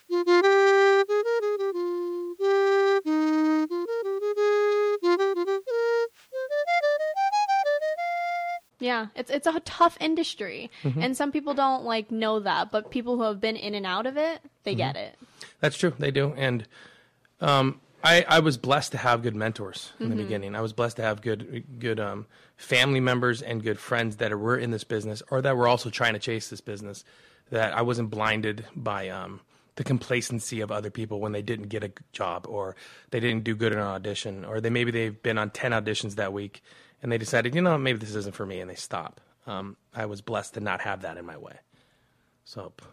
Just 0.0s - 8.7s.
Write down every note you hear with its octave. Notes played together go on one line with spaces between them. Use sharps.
F4
F4
G4
G#4
A#4
G#4
G4
F4
G4
D#4
F4
A#4
G4
G#4
G#4
F4
G4
F4
G4
C5
A#4
C5
D5
F5
D5
D#5
G5
G#5
G5
D5
D#5
F5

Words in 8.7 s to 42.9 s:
Yeah, it's it's a tough industry, and some people don't like know that, but people who have been in and out of it, they get it. That's true. They do, and um, I I was blessed to have good mentors in the beginning. I was blessed to have good good um, family members and good friends that were in this business or that were also trying to chase this business. That I wasn't blinded by um, the complacency of other people when they didn't get a job or they didn't do good in an audition or they maybe they've been on ten auditions that week and they decided you know maybe this isn't for me and they stop. Um, I was blessed to not have that in my way. So,